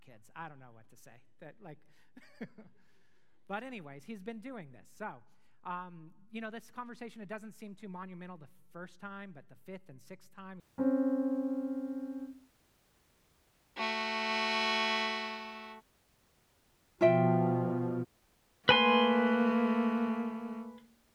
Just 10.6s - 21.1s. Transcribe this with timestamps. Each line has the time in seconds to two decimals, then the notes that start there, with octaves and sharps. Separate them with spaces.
10.78 C4 C#4
13.78 A3 F#4
17.01 B2 F3 F4 E5 G5
18.69 A3 A#3 B4 G#5 C6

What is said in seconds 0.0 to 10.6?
kids. I don't know what to say. That like, but anyways, he's been doing this. So, um, you know, this conversation it doesn't seem too monumental the first time, but the fifth and sixth time,